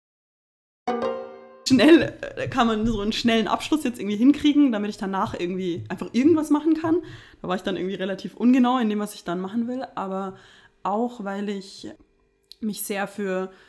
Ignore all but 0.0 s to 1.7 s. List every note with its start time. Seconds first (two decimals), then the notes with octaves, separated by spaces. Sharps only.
0.87 A#3 G4 B4 F#5
1.02 G4 A#4 C5